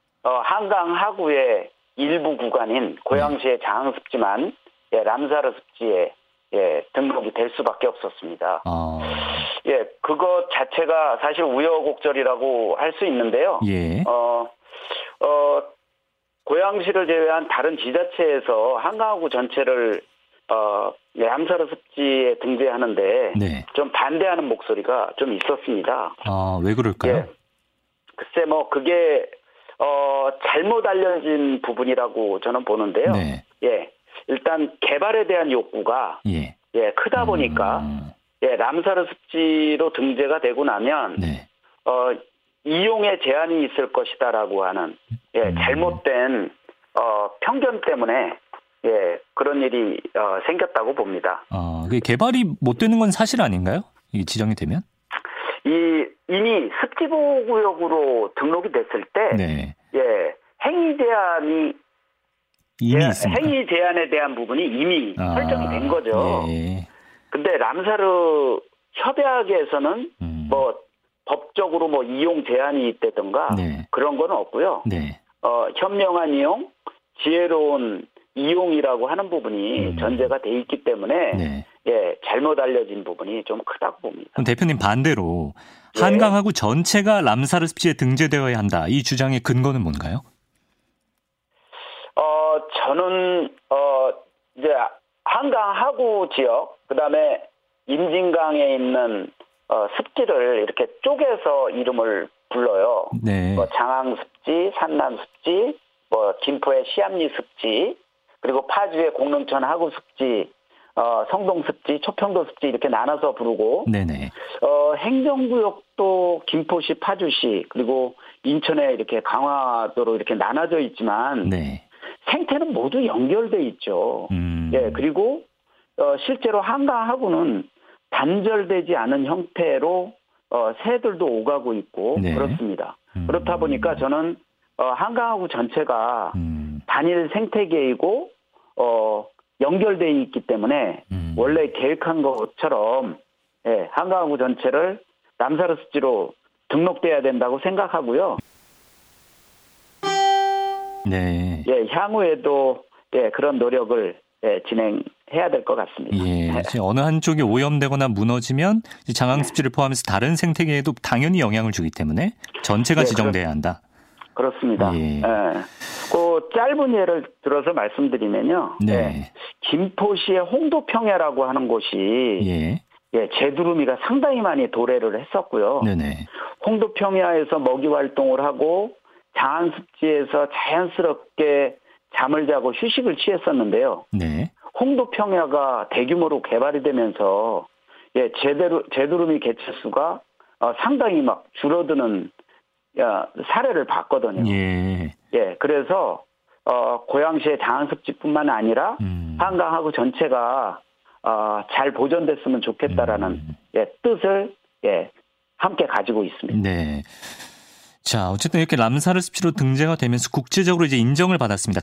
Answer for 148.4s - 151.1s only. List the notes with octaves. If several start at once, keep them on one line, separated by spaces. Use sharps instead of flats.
G4